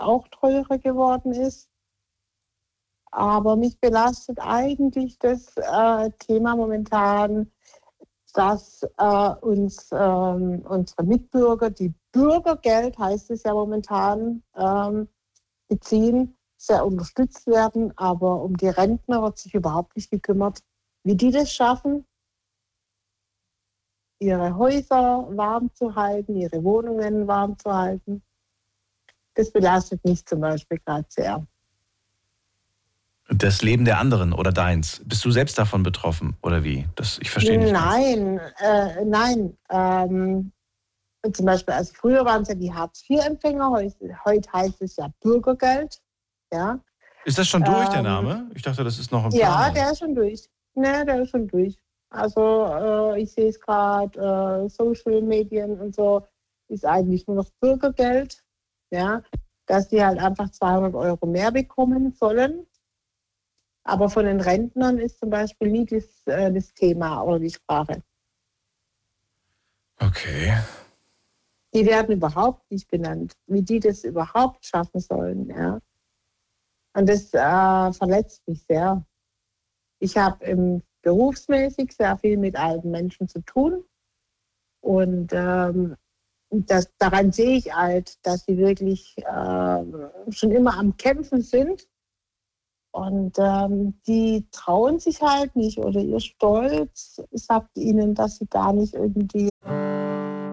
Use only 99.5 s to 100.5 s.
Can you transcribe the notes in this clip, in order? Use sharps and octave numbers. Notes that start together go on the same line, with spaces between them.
D3 G3